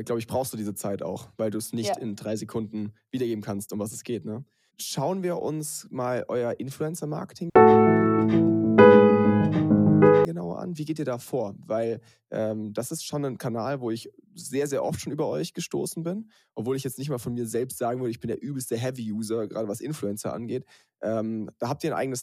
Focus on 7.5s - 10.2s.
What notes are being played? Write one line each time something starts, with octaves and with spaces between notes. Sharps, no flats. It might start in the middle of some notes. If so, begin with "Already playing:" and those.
A2 F#4 A4
A2
E3
E3
A2
E3
E3
A2
G#2 G#4 B4
G#2
G#2
G#2
D#3
D#3
G#2
D#3
G#4 B4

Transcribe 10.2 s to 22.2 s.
genauer an. Wie geht ihr da vor? Weil ähm, das ist schon ein Kanal, wo ich sehr, sehr oft schon über euch gestoßen bin, obwohl ich jetzt nicht mal von mir selbst sagen würde, ich bin der übelste Heavy-User, gerade was Influencer angeht. Ähm, da habt ihr ein eigenes